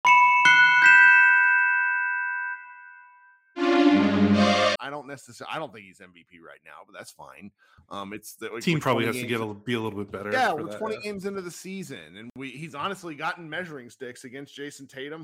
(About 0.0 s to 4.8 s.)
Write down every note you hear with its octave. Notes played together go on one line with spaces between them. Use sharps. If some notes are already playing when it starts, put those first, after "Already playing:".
B5 C#7 E7
F#6 C7 C#7 G7
G6 B6 E7
C#4 D4 F4
G2 G#3
C5 D5 D#5 F5 C#6 D6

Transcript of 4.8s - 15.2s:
I don't necessarily I don't think he's MVP right now, but that's fine. Um it's the Team probably has to get a, be a little bit better. yeah, we're that. 20 games into the season, and we he's honestly gotten measuring sticks against Jayson Tatum,